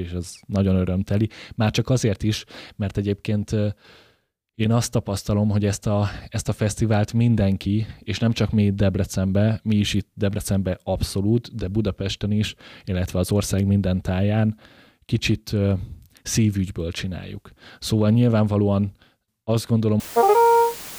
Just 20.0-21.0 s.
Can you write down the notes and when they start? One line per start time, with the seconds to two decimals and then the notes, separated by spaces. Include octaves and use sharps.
20.17 A#3
20.23 G4
20.29 G#4
20.35 A#4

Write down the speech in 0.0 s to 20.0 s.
és ez nagyon örömteli. Már csak azért is, mert egyébként én azt tapasztalom, hogy ezt a, ezt a fesztivált mindenki, és nem csak mi itt Debrecenbe, mi is itt Debrecenbe abszolút, de Budapesten is, illetve az ország minden táján kicsit szívügyből csináljuk. Szóval nyilvánvalóan azt gondolom,